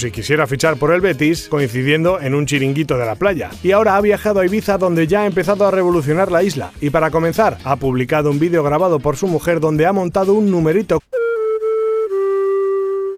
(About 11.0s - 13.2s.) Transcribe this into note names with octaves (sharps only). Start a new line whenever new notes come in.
C5
A#4
A4
A4
G4